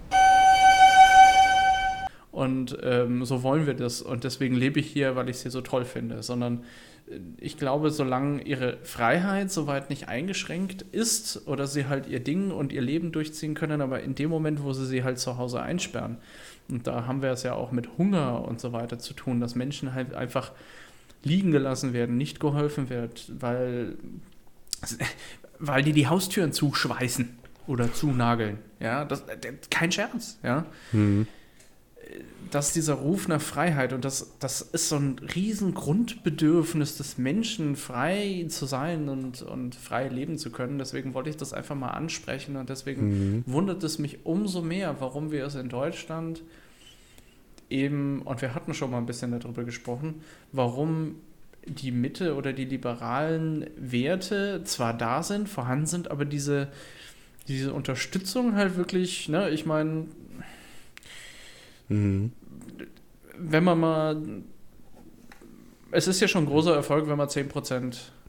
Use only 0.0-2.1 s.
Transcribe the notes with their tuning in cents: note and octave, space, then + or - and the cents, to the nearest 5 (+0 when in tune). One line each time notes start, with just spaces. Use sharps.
G5 -45